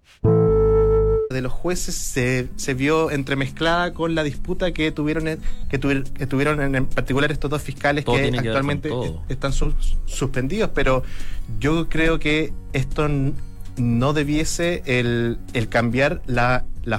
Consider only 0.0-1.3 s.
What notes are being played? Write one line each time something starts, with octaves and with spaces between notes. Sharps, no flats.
A2 E3 A4
G#1